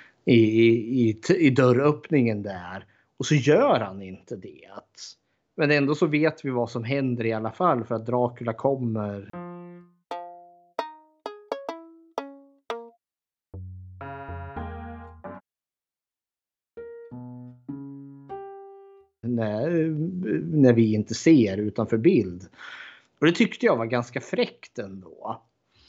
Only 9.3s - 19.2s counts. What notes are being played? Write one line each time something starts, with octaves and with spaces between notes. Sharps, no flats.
F3
F3
D#4
G#4
C#5
E4
C#4
A#3
F#2
C#3
F2
E2 G#3 A#3 G5
G1 F#2 D5
A#4
B2
C#3
G4